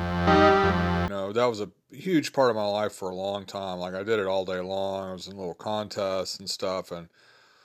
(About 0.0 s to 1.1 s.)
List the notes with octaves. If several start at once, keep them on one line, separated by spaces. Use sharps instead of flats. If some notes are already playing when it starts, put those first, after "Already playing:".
Already playing: F2
G3 D#4
F2